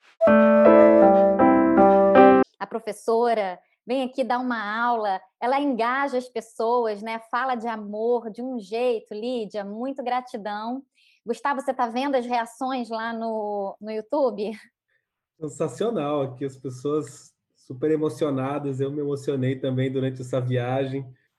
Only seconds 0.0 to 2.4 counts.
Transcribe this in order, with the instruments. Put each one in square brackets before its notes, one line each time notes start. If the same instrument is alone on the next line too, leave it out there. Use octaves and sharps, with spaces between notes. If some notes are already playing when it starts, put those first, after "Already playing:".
[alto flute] E5
[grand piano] A3 [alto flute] D5
[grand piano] E4 A4 C5 E5
G3
C4 E4
[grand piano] G3 [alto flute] D5
[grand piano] C4 G4